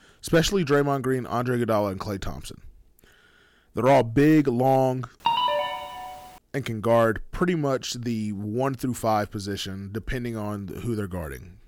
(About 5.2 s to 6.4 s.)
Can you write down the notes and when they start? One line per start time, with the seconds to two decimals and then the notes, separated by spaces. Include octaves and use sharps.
5.26 A#5
5.37 B5
5.48 D5
5.59 F#5